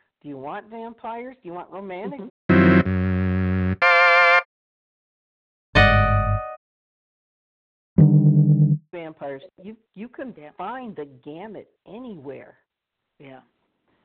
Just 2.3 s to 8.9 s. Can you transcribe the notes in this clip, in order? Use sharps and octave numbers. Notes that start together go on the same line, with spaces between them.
F#2 D#3 F3 F#3 C4 E4
F#2
C5 F5 A5 C6 D6
G1 G#2 D5 D#5 F#5
D3 D#3 G3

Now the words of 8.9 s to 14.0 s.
Mhm. vampires you you can find the gamut anywhere Yeah.